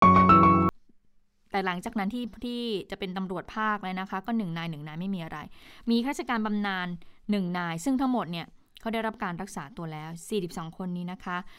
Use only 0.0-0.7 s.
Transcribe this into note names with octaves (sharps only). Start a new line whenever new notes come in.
F#2 C#6
C#6
E3 E6
C#6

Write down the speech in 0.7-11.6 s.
แต่หลังจากนั้นที่ที่จะเป็นตำรวจภาคเลยนะคะ ก็หนึ่งนายหนึ่งนายไม่มีอะไรมีข้าราชการบำนาญหนึ่งนาย ซึ่งทั้งหมดเนี่ยเขาได้รับการรักษาตัวแล้ว 42 คนนี้นะคะ